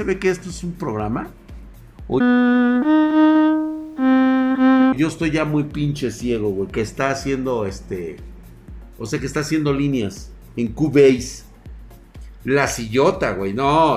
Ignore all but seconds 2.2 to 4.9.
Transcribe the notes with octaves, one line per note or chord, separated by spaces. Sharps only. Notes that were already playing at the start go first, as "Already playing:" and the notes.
Already playing: B3
D#4
D#4
C4
C4